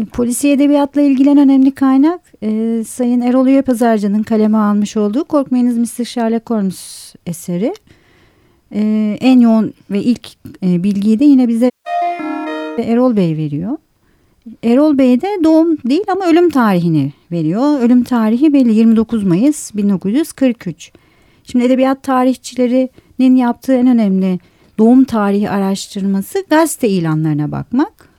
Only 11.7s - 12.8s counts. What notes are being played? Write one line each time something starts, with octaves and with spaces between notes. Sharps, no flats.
D#5 F5
F4
C#4 D#4
A#4 D#5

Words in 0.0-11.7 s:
polisi edebiyatla ilgilen önemli kaynak e, Sayın Erol Üye Pazarcı'nın kaleme almış olduğu Korkmayınız Mr. Sherlock Holmes eseri. E, en yoğun ve ilk e, bilgiyi de yine bize